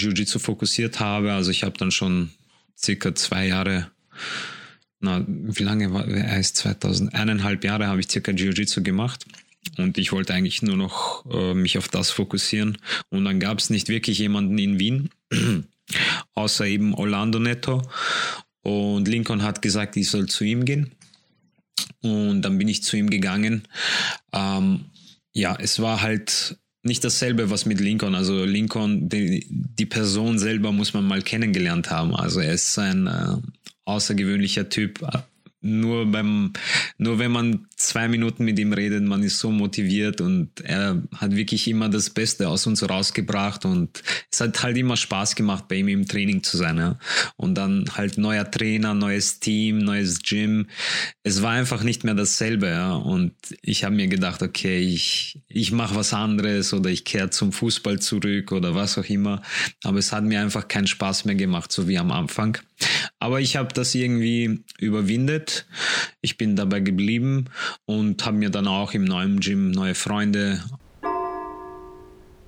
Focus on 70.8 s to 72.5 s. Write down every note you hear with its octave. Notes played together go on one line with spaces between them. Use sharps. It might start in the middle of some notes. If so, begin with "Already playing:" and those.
D#4 F#4 G#4 F5 A#5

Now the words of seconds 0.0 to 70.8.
Jiu-Jitsu fokussiert habe. Also ich habe dann schon circa zwei Jahre, na, wie lange war er ist 2000, eineinhalb Jahre habe ich circa Jiu-Jitsu gemacht. Und ich wollte eigentlich nur noch äh, mich auf das fokussieren. Und dann gab es nicht wirklich jemanden in Wien, außer eben Orlando Netto. Und Lincoln hat gesagt, ich soll zu ihm gehen. Und dann bin ich zu ihm gegangen. Ähm, ja, es war halt nicht dasselbe, was mit Lincoln. Also Lincoln, die, die Person selber muss man mal kennengelernt haben. Also er ist ein äh, außergewöhnlicher Typ, nur beim, nur wenn man zwei Minuten mit ihm redet, man ist so motiviert und er hat wirklich immer das Beste aus uns rausgebracht und es hat halt immer Spaß gemacht, bei ihm im Training zu sein. Ja. Und dann halt neuer Trainer, neues Team, neues Gym. Es war einfach nicht mehr dasselbe. Ja. Und ich habe mir gedacht, okay, ich, ich mache was anderes oder ich kehre zum Fußball zurück oder was auch immer. Aber es hat mir einfach keinen Spaß mehr gemacht, so wie am Anfang. Aber ich habe das irgendwie überwindet. Ich bin dabei geblieben und habe mir dann auch im neuen Gym neue Freunde,